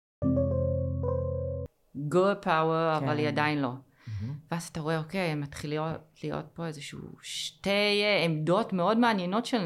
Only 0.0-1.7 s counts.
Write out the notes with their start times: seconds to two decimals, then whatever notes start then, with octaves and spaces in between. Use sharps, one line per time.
0.22 F2 C3 E3 G#3 C4 D5
0.36 C#5
0.51 C5
1.03 B4
1.08 C5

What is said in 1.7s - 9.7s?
good power, כן. אבל היא עדיין לא. ואז אתה רואה, אוקיי, מתחיל להיות, להיות פה איזשהו שתי אה, עמדות מאוד מעניינות של